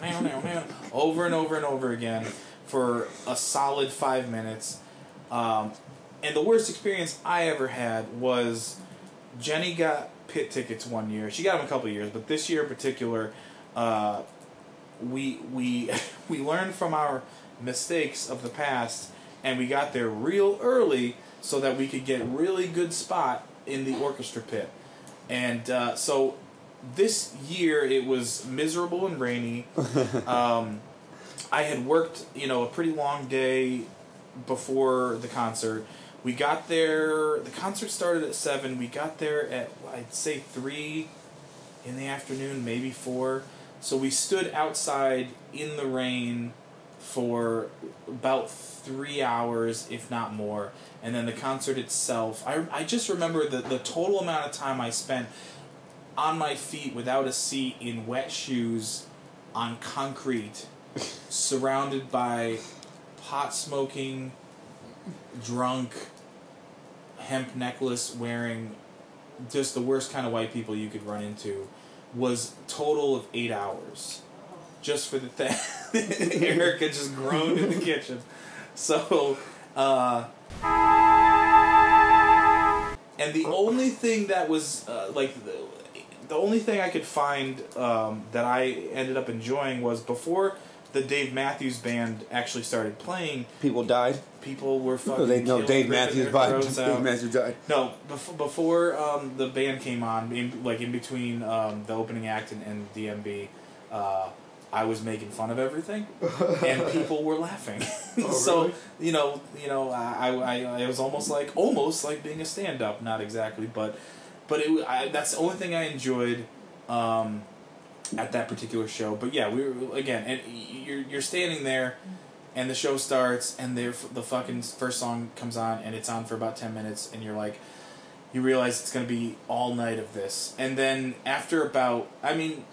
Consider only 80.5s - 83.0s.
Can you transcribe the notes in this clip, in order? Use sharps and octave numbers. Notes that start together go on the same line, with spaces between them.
E4 G#4 A5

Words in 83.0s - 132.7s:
and the only thing that was uh, like the, the only thing I could find um, that I ended up enjoying was before the Dave Matthews Band actually started playing. People died. People were fucking. they no Dave Matthews died. Dave Matthews died. No, before, before um, the band came on, in, like in between um, the opening act and, and DMB, uh, I was making fun of everything, and people were laughing. so really? you know, you know, I, I, I was almost like almost like being a stand up, not exactly, but but it I, that's the only thing I enjoyed. Um, at that particular show, but yeah, we were again, and you're you're standing there, and the show starts, and the the fucking first song comes on, and it's on for about ten minutes, and you're like, you realize it's gonna be all night of this, and then after about, I mean,